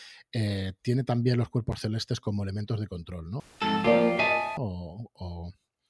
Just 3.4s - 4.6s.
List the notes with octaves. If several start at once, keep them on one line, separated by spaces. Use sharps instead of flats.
F2 G#2 A4
F3 A#3 F4 G4 D5
D#5 E5 G#5 A5